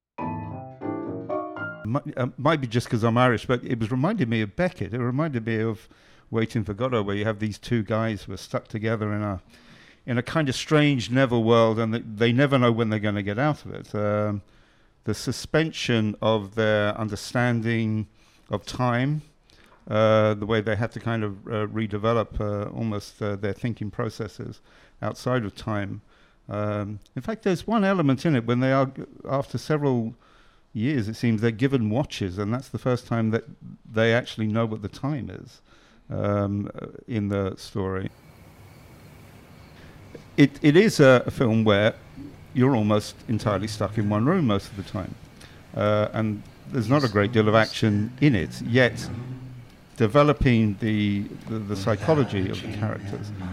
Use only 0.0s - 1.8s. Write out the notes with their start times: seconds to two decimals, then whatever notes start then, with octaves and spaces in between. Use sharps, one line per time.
0.18 G#1 E2 A3 A5 B5 D#7
0.51 C3
0.81 A2 E3 C4 D4 F4 G4
1.04 F#2 A#2 E3
1.29 D#4 F#4 D5 D#5 F5 C#6
1.56 A1 C6 F6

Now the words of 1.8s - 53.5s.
Might, uh, might be just because I'm Irish, but it was reminding me of Beckett. It reminded me of Waiting for Godot, where you have these two guys who are stuck together in a in a kind of strange never world, and they, they never know when they're going to get out of it. Um, the suspension of their understanding of time uh, the way they had to kind of uh, redevelop uh, almost their thinking processes outside of time. Um, in fact, there's one element in it when they are, after several years, it seems they're given watches, and that's the first time that they actually know what the time is um, in the story. It, it is a, a, film where you're almost entirely stuck in one room most of the time. Uh, and there's not a great deal of action in it, yet developing the, the, the, psychology of the characters